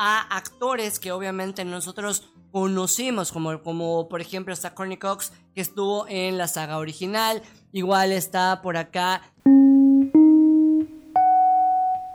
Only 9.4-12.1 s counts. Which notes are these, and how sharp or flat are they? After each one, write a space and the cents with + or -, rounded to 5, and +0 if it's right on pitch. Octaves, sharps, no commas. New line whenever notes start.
C#4 -30
D#4 +5
F#5 +10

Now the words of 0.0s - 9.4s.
a actores que obviamente nosotros conocimos, como, como por ejemplo está Courtney Cox, que estuvo en la saga original. Igual está por acá